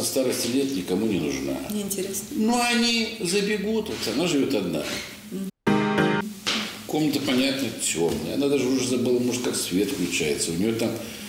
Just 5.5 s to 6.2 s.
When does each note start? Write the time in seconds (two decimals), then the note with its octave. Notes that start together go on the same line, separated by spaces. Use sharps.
5.67 C3 D#3 G#3
5.98 D#3 F#3